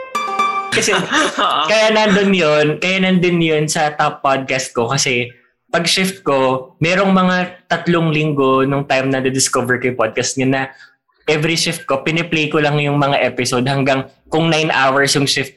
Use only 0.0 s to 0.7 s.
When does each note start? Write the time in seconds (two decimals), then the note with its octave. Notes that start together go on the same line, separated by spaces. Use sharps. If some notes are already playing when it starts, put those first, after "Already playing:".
Already playing: C5
0.15 D6
0.27 G4
0.39 D6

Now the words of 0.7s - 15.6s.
Kasi kaya nandun yun, kaya nandun yun sa top podcast ko kasi pag shift ko, merong mga tatlong linggo nung time na discover ko yung podcast niya na every shift ko, piniplay ko lang yung mga episode hanggang kung 9 hours yung shift